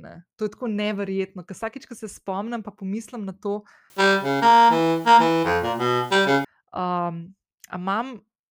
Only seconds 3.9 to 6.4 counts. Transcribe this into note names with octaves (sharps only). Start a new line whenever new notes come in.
G3
C#3
A#3
E3
A#3
E3
F2
A#2
B2
G3
C#3